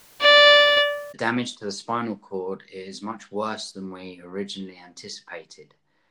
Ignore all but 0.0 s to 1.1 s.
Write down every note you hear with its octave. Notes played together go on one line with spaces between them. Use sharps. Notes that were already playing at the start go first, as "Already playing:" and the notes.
D5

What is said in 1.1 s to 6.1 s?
damage to the spinal cord is much worse than we originally anticipated,